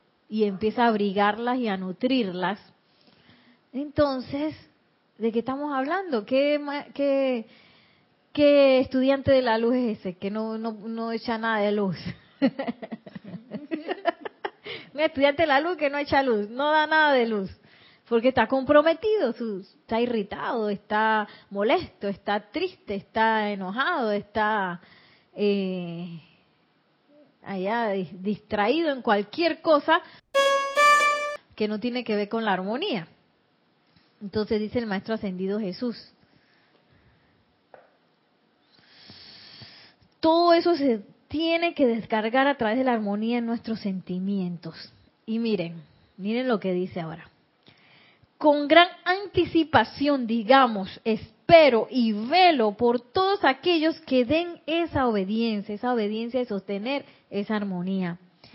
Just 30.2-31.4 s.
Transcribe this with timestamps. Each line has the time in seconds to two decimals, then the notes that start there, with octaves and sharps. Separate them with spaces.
30.35 C#5
30.77 D5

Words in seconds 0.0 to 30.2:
y empieza a abrigarlas y a nutrirlas, entonces, ¿de qué estamos hablando? ¿Qué, qué, qué estudiante de la luz es ese que no, no, no echa nada de luz? Un estudiante de la luz que no echa luz, no da nada de luz, porque está comprometido, está irritado, está molesto, está triste, está enojado, está eh, allá distraído en cualquier cosa